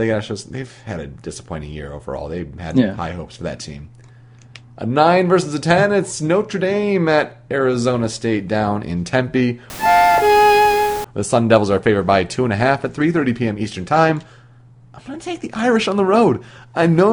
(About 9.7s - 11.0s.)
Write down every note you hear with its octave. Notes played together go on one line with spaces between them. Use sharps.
F5 A5
G#4 G#5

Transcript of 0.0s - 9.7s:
they gotta show. Some, they've had a disappointing year overall. They had Yeah. high hopes for that team. A nine versus a ten. It's Notre Dame at Arizona State down in Tempe.